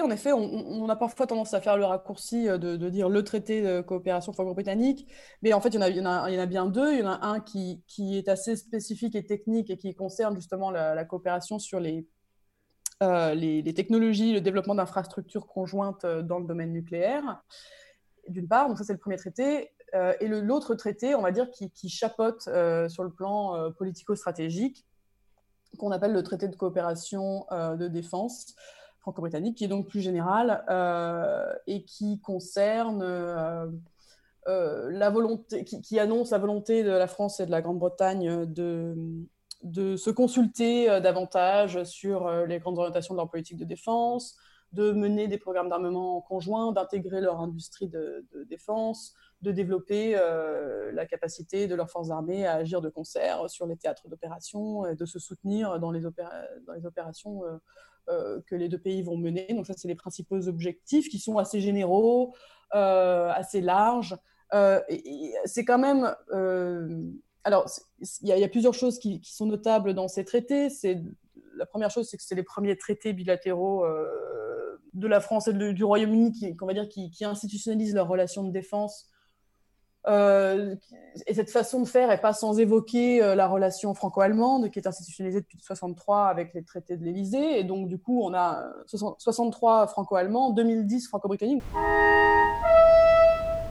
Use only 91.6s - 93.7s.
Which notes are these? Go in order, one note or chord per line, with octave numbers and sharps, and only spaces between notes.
E4 G#4 A#5
E5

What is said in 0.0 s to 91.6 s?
En effet, on, a parfois tendance à faire le raccourci euh, de, dire le traité de coopération franco-britannique, mais en fait, il y, en a, bien deux. Il y en a un qui, qui est assez spécifique et technique et qui concerne justement la coopération sur les euh, les, technologies, le développement d'infrastructures conjointes euh, dans le domaine nucléaire, d'une part, donc ça c'est le premier traité, euh, et l'autre traité, on va dire, qui, qui chapeaute sur le plan politico-stratégique, qu'on appelle le traité de coopération de défense franco-britannique, qui est donc plus général et qui concerne la volonté, qui, annonce la volonté de la France et de la Grande-Bretagne de de se consulter euh, davantage sur euh, les grandes orientations de leur politique de défense, de mener des programmes d'armement conjoints, d'intégrer leur industrie de, défense, de développer euh, la capacité de leurs forces armées à agir de concert sur les théâtres d'opération, de se soutenir dans les, opérations que les deux pays vont mener. Donc ça, c'est les principaux objectifs qui sont assez généraux, assez larges. c'est quand même alors, il y, a plusieurs choses qui, sont notables dans ces traités. C'est la première chose, c'est que c'est les premiers traités bilatéraux euh, de la France et du Royaume-Uni qui, va dire, qui, institutionnalisent leurs relations de défense. Euh, et cette façon de faire est pas sans évoquer euh, la relation franco-allemande qui est institutionnalisée depuis 63 avec les traités de l'Élysée. Et donc, du coup, on a 63 franco-allemands, 2010 franco-britanniques.